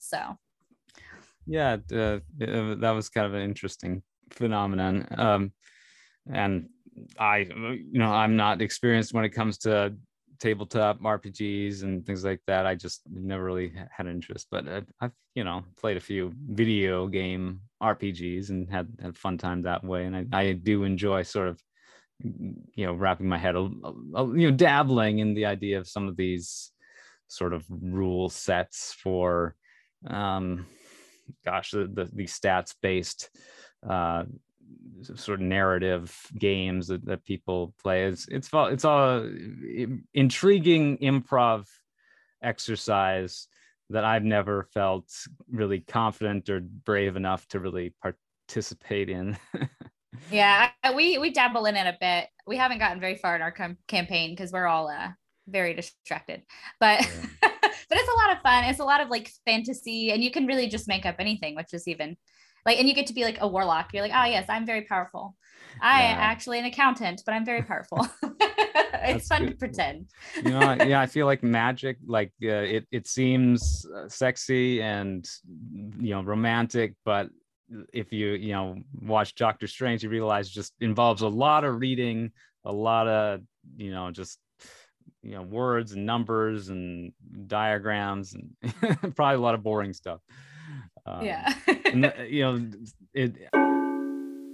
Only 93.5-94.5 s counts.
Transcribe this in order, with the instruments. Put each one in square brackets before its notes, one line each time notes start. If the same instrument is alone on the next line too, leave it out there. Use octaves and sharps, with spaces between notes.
[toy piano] C#4 D#4 F4 G#4 C#5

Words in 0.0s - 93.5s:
So yeah, uh, that was kind of an interesting phenomenon. Um, and I, you know, I'm not experienced when it comes to tabletop RPGs and things like that. I just never really had interest, but I've, I've, you know played a few video game RPGs and had had fun time that way. And I, I do enjoy sort of you know wrapping my head, a, a, you know, dabbling in the idea of some of these sort of rule sets for, um, gosh, the the, the stats based. Uh, sort of narrative games that, that people play. It's it's it's all intriguing improv exercise that I've never felt really confident or brave enough to really participate in. yeah, we we dabble in it a bit. We haven't gotten very far in our com- campaign because we're all uh, very distracted, but. Yeah. but it's a lot of fun. It's a lot of like fantasy, and you can really just make up anything, which is even like and you get to be like a warlock. You're like oh yes i'm very powerful. I yeah. actually an accountant but i'm very powerful. It's fun good. to pretend. You know yeah i feel like magic like uh, it, it seems uh, sexy and you know romantic but if you you know watch doctor strange you realize it just involves a lot of reading a lot of you know just you know words and numbers and diagrams and probably a lot of boring stuff um, yeah. the, you know, it,